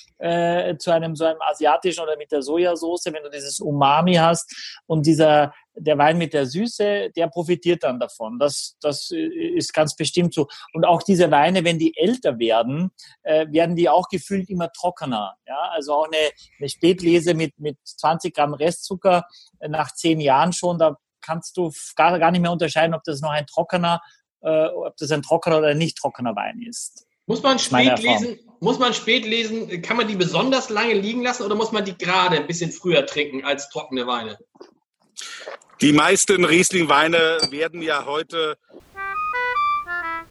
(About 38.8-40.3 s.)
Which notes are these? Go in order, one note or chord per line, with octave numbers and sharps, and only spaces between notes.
G4
D#6
B4
D6
F4
E4